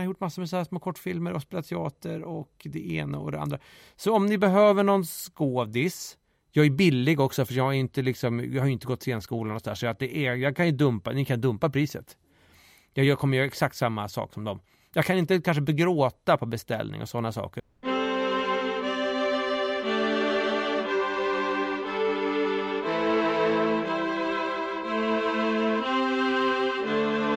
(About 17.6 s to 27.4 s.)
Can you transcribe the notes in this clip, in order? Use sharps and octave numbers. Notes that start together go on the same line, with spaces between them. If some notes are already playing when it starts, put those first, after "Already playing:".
G3 C4 A4 C5
C4 G4 D5
A3 D4 G4 D5
G3 D4 G4 C5
G3 D4 A4
E3 A3 E4 A4 C5
G3 E4 C5
A3 E4 C5
C4 G4 C5
D3 A3 D4 C5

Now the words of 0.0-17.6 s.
jag har gjort massor med så här små kortfilmer och spelat teater och det ena och det andra. Så om ni behöver någon skådis, jag är billig också för jag har inte liksom, jag har inte gått scenskolan och sådär så att det är, jag kan ju dumpa, ni kan dumpa priset. Jag, jag kommer göra exakt samma sak som dem. Jag kan inte kanske begråta på beställning och sådana saker.